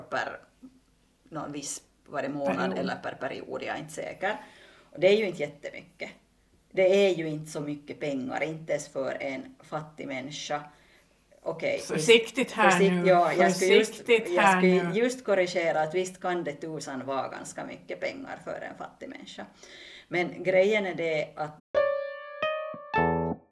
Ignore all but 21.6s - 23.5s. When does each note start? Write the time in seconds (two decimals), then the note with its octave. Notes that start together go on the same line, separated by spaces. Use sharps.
21.75 C#5 D5
22.42 D#5
22.94 E2 A4 A5